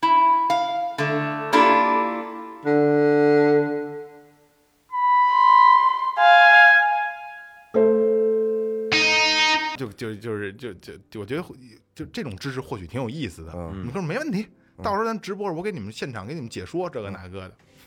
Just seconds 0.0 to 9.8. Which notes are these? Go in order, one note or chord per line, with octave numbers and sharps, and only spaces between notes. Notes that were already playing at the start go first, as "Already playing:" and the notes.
E4
F5
D3 A3
A#3 D4 E4 F4 G4 A4
D3
B5
C6
F5 G#5
A3 C5
D#4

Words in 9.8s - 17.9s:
就就就是就就就我觉得就这种知识或许挺有意思的。你说没问题，到时候咱直播，我给你们现场给你们解说这个那个的。